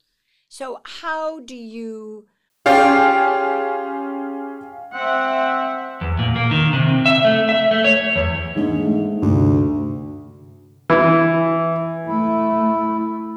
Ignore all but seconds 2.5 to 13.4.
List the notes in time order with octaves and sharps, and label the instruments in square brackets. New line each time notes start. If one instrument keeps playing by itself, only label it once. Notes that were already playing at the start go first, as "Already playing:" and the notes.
[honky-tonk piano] C#4 G#4 F5 [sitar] F4 G4
[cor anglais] C4 [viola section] E5 F#5
[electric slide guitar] E2
A#2
A#3
D#3
C3
E5
A3
E5
A3
C#5
E2
[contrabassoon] G#2 [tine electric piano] E3 A#3 D4
[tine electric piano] A3
[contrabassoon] D2 [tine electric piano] G2 C3
[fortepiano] E3
[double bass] A3 [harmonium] E4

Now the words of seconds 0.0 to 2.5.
So, how do you